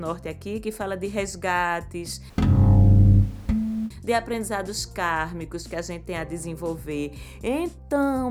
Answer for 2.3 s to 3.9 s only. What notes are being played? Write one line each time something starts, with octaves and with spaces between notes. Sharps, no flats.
F1 G2
A3